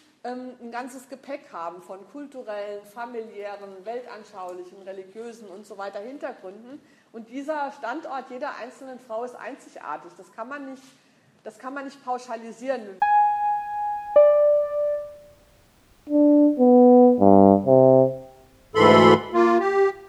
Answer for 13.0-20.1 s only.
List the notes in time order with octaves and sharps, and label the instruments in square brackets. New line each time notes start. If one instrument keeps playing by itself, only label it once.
[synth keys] G#5
D5
[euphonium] D4
B3
G2
C3
[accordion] D2 G#2 E3 A4 B5 C6
A#3 F4
G4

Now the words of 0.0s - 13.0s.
ähm, ein ganzes Gepäck haben von kulturellen, familiären, weltanschaulichen, religiösen und so weiter Hintergründen und dieser Standort jeder einzelnen Frau ist einzigartig. Das kann man nicht das kann man nicht pauschalisieren.